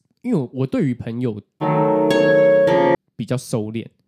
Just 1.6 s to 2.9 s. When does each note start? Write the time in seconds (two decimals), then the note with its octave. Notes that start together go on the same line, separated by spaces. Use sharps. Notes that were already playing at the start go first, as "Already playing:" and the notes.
Already playing: D#3 F#3 A3
2.10 C#5
2.67 C#3 F3 A#3